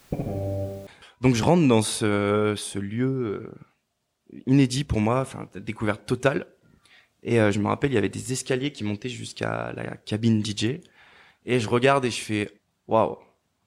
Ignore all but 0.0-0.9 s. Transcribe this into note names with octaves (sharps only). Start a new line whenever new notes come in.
C#3
B2
G2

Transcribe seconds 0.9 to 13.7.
Donc je rentre dans ce, ce lieu inédit pour moi, enfin découverte totale. Et euh, je me rappelle, il y avait des escaliers qui montaient jusqu'à la cabine DJ. Et je regarde et je fais waouh,